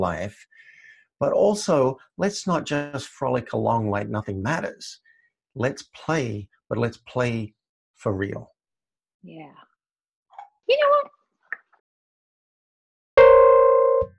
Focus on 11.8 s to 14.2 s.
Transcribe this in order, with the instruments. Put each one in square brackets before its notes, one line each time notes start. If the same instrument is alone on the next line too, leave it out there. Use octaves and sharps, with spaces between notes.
[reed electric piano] A#4 C5 C#5 C6